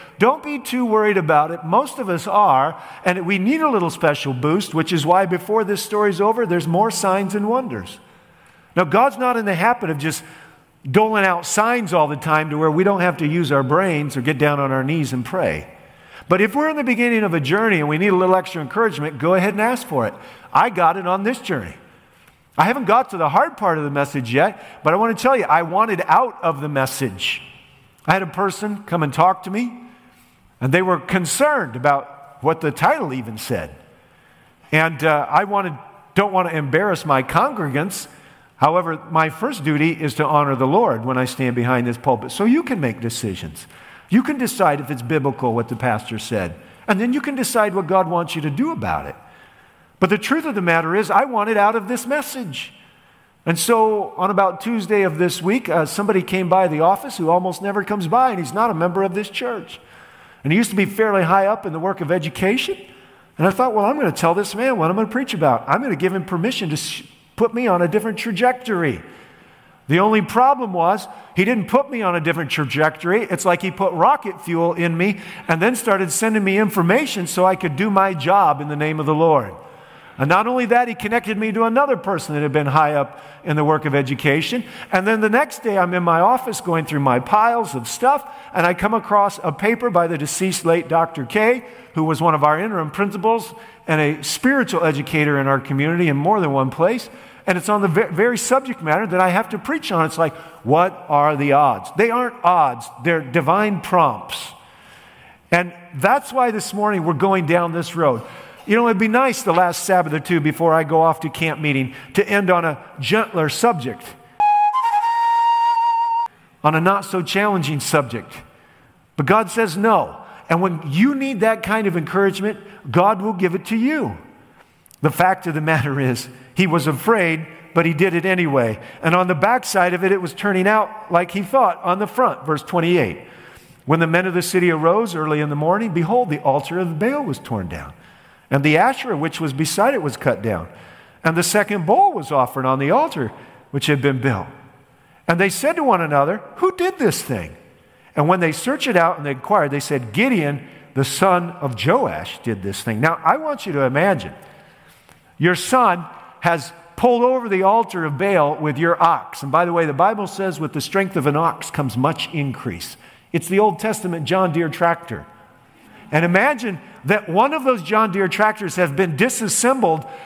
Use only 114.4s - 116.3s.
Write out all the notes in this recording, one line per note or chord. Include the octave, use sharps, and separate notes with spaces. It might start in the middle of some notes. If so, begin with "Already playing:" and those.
Already playing: G#5
C6
A#5
G#5
A#5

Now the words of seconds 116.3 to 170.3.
on a not so challenging subject. But God says no. And when you need that kind of encouragement, God will give it to you. The fact of the matter is, he was afraid, but he did it anyway. And on the backside of it, it was turning out like he thought on the front. Verse 28. When the men of the city arose early in the morning, behold, the altar of Baal was torn down and the Asherah which was beside it was cut down. And the second bowl was offered on the altar which had been built. And they said to one another, Who did this thing? And when they searched it out and they inquired, they said, Gideon, the son of Joash, did this thing. Now, I want you to imagine your son has pulled over the altar of Baal with your ox. And by the way, the Bible says, with the strength of an ox comes much increase. It's the Old Testament John Deere tractor. And imagine that one of those John Deere tractors has been disassembled